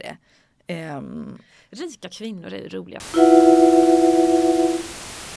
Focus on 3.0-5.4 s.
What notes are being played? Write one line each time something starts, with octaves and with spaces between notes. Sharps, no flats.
E4 F4 B4 E5 F#5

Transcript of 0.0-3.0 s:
det. Um, Rika kvinnor är roliga